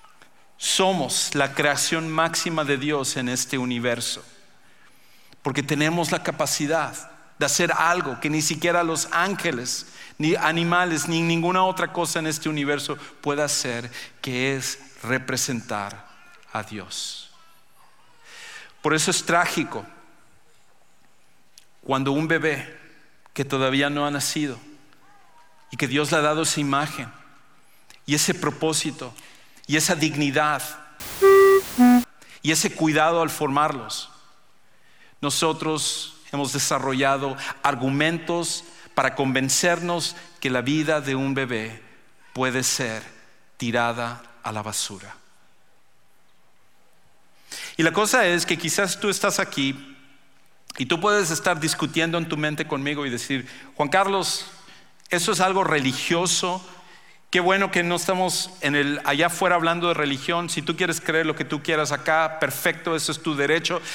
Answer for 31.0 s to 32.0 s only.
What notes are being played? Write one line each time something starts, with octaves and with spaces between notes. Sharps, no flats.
G4
B3